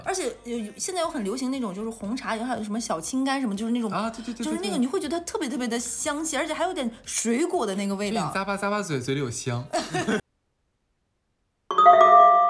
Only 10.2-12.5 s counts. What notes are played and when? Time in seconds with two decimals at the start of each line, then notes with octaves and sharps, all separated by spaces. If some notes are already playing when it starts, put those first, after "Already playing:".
11.71 C#6
11.78 D#6
11.86 F5
11.93 E5
12.01 D6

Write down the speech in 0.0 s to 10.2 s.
而且有有现在有很流行那种就是红茶，还有什么小青柑什么，就是那种啊对对对对就是那个你会觉得特别特别的香气，而且还有点水果的那个味道。咂巴咂巴嘴，嘴里有香。